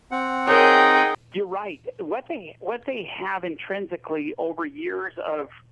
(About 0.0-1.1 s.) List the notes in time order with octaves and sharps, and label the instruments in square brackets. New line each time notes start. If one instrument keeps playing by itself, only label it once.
[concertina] C4 F#5
[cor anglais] D#4 [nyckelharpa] G#4 G5 [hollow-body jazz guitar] A#4 C#5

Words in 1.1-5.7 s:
you're right. What they what they have intrinsically over years of